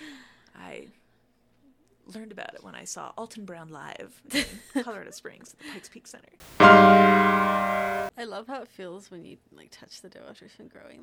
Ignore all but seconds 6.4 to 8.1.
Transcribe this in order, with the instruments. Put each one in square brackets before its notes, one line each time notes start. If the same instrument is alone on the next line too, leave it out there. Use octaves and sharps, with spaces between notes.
[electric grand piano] G#2 G3 D#5 F5 C6 F6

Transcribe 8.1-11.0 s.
I love how it feels when you like touch the dough after it's been growing